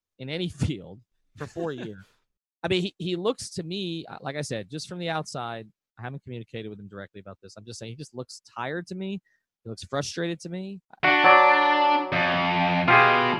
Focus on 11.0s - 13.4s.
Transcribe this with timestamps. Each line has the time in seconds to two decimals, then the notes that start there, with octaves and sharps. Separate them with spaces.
11.04 D4 F#4
11.25 F#3 D5
12.12 F2
12.88 B2 F4 G4 G#4